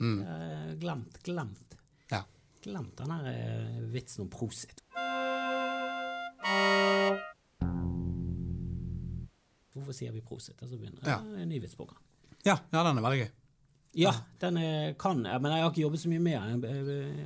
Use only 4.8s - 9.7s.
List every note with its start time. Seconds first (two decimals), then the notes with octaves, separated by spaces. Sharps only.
4.96 C4 C5 F5
6.44 G3 D#5 F5 A#5 B5 C#6
7.61 E1 F2